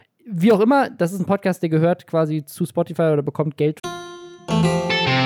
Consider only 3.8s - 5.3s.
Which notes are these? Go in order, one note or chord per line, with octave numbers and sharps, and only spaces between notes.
F4
E2 A3
F3 G4
A4
C3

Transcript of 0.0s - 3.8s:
wie auch immer, das ist ein Podcast, der gehört quasi zu Spotify oder bekommt Geld